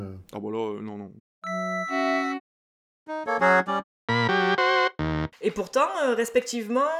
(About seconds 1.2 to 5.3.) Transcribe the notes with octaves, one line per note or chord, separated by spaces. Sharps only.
F#3 E5 E6 B6
C#4 F#4 E5
D#4
A#3 A4 C#5
F#3 C#4 F#4 G#4
G3 C#4 D5
A#2 B5
F#3 G4
F#4 C5
D#2